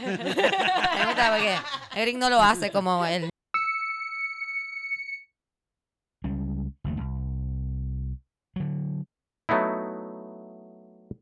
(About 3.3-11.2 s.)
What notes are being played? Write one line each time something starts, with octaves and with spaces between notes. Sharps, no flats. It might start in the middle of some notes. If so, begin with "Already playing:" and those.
E6 C#7
C#2 G3 G#3 C#4
F#1 D#2 A3
C2
D3 F#3
F#3 A3 B3 D#4 E4